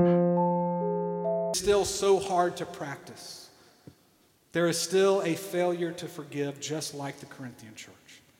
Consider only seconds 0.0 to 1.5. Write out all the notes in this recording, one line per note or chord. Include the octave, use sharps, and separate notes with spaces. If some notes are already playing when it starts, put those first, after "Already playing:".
Already playing: F3 C5
A5
G#4
E5